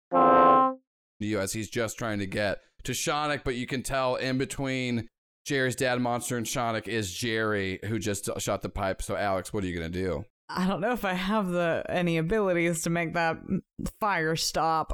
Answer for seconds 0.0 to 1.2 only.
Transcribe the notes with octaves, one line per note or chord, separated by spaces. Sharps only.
E2 D3 F3 C4